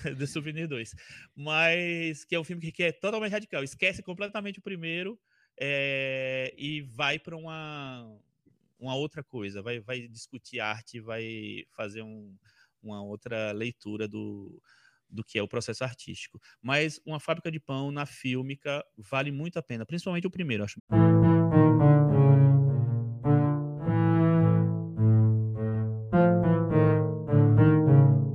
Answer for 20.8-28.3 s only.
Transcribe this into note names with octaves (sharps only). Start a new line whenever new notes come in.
A2 E3
E3
A#2 D#3
D3
A2 C#3
A#2
A#2 D3
A2 E3
A2
A2
A2
A2 F3
E3
A2 D#3
A2 D3
D#3
A2 C#3